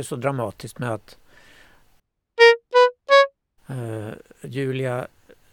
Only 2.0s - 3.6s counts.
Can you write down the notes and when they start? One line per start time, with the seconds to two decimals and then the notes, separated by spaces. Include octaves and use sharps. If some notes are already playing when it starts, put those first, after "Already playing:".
2.40 A#4
2.74 B4
3.10 C#5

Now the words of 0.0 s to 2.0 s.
ju så dramatiskt med att